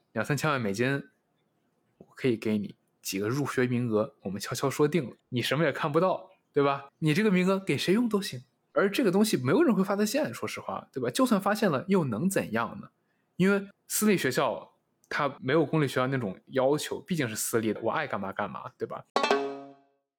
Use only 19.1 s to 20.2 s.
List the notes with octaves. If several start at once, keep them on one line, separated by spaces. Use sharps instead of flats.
C#4
D4
C#3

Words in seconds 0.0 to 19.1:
两三千万美金，我可以给你几个入学名额。我们悄悄说定了，你什么也看不到，对吧？你这个名额给谁用都行。而这个东西没有人会发的现，说实话，对吧？就算发现了，又能怎样呢？因为私立学校它没有公立学校那种要求，毕竟是私立的，我爱干嘛干嘛，对吧？